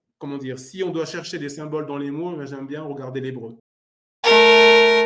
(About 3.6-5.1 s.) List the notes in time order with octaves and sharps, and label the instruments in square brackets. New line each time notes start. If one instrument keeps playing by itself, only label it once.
[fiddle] A3 A#4